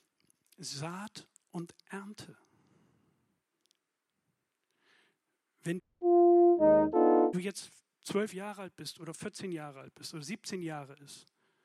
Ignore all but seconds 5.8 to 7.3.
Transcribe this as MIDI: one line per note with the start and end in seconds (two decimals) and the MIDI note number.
6.03 6.53 65
6.59 6.85 39
6.59 6.85 56
6.59 6.85 63
6.93 7.27 59
6.93 7.27 62
6.93 7.27 63
6.93 7.27 65
6.93 7.27 69